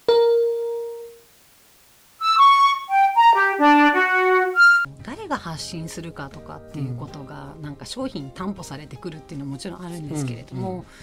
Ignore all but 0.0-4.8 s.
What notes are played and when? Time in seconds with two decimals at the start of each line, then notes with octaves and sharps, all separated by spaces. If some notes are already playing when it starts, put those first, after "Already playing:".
0.09 A#4
2.20 E6
2.37 C#6
2.89 G5
3.15 A#5
3.34 G4
3.58 D4
3.93 F#4
4.55 F6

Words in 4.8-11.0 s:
誰が発信するかとかっていうことが、なんか商品担保されてくるっていうのはもちろんあるんですけれども、